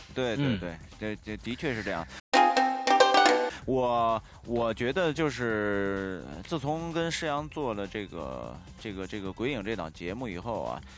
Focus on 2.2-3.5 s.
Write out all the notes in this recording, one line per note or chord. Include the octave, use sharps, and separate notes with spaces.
C4 F4 G#4
C4
C4 G4
G4 C5
G4 F#5
B2 F4